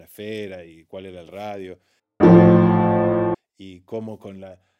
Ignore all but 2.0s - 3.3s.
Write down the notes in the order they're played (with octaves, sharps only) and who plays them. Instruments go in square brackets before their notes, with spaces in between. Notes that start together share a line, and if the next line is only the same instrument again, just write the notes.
[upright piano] A1 A2 F3